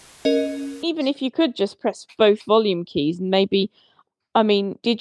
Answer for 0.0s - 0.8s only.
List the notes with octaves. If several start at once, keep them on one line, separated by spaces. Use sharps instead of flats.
C#4 A#4 D#5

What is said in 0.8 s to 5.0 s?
even if you could just press both volume keys and maybe, I mean, did